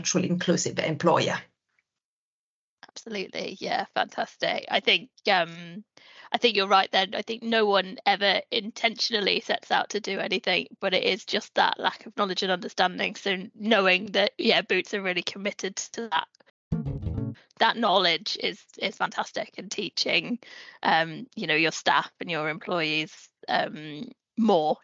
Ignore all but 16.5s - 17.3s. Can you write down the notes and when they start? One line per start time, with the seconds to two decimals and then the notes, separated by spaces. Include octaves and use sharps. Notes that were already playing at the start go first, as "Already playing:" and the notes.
16.72 E3 A3 A#3
16.85 D1 G1 C#3
17.02 D#2 G#2
17.17 A2 C3 A3 C#4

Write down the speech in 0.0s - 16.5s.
truly inclusive employer. Absolutely, yeah, fantastic. I think um, I think you're right then. I think no one ever intentionally sets out to do anything, but it is just that lack of knowledge and understanding. So knowing that, yeah, Boots are really committed to that